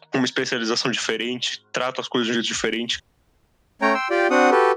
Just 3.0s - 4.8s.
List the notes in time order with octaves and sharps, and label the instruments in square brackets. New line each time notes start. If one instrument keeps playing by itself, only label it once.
[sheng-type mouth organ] A3 C#4 C#5 G5 A#5
G5 C6 E6
F4 G4 D5 G5
C4 D4 F#4 F#5 D#6
F#4 G4 A4 B4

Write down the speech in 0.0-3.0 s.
com uma especialização diferente, trata as coisas de um jeito diferente,